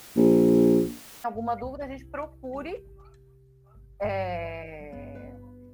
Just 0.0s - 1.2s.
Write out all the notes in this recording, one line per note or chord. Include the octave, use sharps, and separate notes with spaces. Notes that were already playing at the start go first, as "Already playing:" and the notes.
A#1